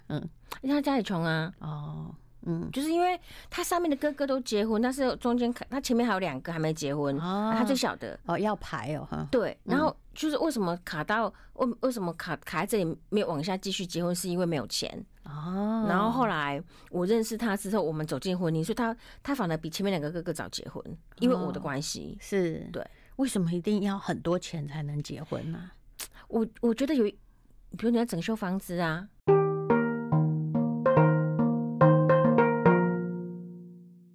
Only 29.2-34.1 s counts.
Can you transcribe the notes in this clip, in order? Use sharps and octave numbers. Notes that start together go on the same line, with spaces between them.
D#3 G4
A#3 A#4
D#3
A#3
C5
D#3 A#4
A#3
D#3 C5
C5
A#3
A#4
F3 A#4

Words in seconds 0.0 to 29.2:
嗯，因为他家里穷啊。哦。嗯，就是因为他上面的哥哥都结婚，但是中间他前面还有两个还没结婚，他最小的哦要排哦哈。对，然后就是为什么卡到为为什么卡卡在这里没有往下继续结婚，是因为没有钱哦。然后后来我认识他之后，我们走进婚姻，所以他他反而比前面两个哥哥早结婚，因为我的关系是对。为什么一定要很多钱才能结婚呢？我我觉得有，比如你要整修房子啊。